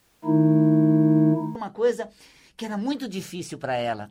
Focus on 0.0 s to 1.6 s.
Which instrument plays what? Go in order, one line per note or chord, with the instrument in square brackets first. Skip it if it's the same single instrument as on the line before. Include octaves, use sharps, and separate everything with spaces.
[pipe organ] D#3 A3 D#4 E4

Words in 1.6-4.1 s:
uma coisa que era muito difícil para ela,